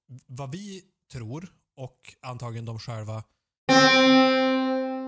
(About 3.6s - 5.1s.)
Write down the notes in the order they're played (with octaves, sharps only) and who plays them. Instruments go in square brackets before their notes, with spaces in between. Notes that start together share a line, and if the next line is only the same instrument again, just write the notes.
[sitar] C4